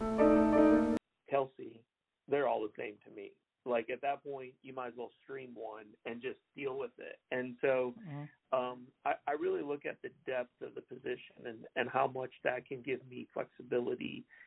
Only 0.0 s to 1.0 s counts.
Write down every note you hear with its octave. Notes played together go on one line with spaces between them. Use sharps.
A3
D#4 A4 D5
A3
D#4 A4 D5
A#3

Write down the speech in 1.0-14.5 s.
Kelce, they're all the same to me. Like at that point, you might as well stream one and just deal with it. And so, mm-hmm. um, I, I really look at the depth of the position and and how much that can give me flexibility